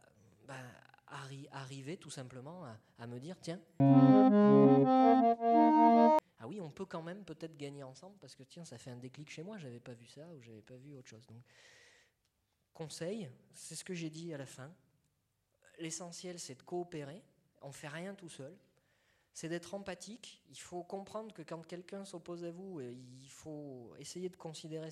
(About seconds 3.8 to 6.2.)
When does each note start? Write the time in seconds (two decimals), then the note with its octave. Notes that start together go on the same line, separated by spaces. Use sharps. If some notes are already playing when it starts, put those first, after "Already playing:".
Already playing: C#3
3.88 C4
4.07 G#3
4.25 G#3
4.43 C#3
4.62 C4
4.81 C4
4.99 A#3
5.17 A#3
5.36 A#3
5.54 D#4
5.73 A#3
5.92 D#4